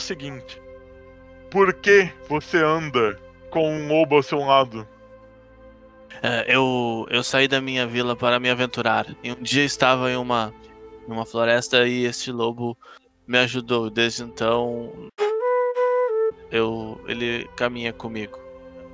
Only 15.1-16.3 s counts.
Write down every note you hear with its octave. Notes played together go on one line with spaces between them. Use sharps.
G#4
A4
B4
B4
A4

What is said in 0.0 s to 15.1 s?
seguinte: Por que você anda com um lobo ao seu lado? É, eu, eu saí da minha vila para me aventurar. E um dia estava em uma, em uma floresta e este lobo me ajudou. Desde então,